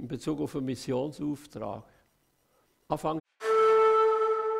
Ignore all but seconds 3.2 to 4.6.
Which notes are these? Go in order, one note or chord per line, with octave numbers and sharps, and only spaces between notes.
A4